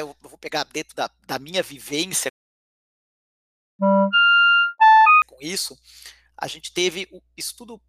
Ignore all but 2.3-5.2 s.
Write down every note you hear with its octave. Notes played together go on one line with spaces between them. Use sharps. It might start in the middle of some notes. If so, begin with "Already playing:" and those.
G3
F6
A5
D#6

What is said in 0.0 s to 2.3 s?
eu vou pegar dentro da, da minha vivência